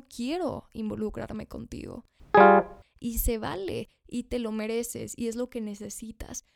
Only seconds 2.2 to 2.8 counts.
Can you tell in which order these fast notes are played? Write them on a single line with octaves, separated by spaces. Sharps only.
G#4 G3 F4